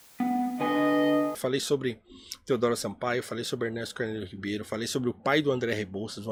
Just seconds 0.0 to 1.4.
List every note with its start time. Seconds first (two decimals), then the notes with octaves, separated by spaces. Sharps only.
0.20 B3
0.60 D3 B4 D#5 G#5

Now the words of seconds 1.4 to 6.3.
Falei sobre Teodoro Sampaio, falei sobre Ernesto Carneiro Ribeiro, falei sobre o pai do André Rebouças, o